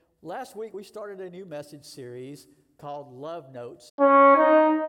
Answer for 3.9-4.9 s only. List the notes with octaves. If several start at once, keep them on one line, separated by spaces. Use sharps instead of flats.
C#4
D#4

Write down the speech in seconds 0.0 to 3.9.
last week we started a new message series called Love Notes.